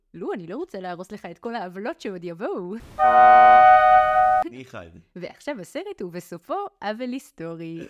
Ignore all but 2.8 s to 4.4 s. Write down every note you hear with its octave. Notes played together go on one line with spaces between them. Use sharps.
A#3 F4 D#5 F#5